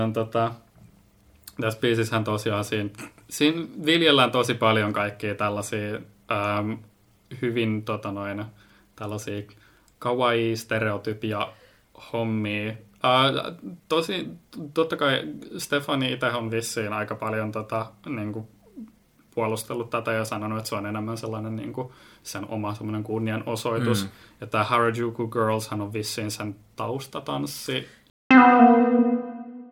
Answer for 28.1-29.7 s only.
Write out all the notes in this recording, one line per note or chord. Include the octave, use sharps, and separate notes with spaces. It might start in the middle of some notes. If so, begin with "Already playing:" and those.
C4
B3
A#3
B3